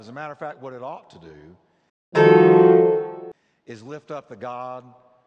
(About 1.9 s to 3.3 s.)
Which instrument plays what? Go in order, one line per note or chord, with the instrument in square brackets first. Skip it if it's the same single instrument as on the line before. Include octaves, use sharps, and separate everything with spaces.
[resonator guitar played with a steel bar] D#3 D#4 A4 [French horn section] F3 G3 F#4